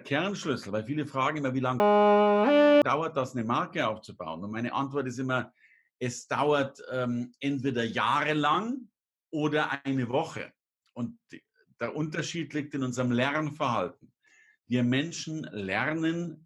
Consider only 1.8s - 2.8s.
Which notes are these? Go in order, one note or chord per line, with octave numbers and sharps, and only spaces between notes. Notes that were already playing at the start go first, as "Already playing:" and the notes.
Already playing: G#3
D4